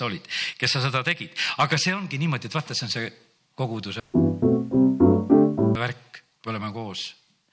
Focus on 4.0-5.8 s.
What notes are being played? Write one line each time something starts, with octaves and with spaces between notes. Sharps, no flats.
G2 E3 B3 F#4
B2 A3 C4 F#4
C3 G3 C4
G2 F#3 A3
D3 A3 D4 G4
A2 G3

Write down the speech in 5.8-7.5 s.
värk, me oleme koos.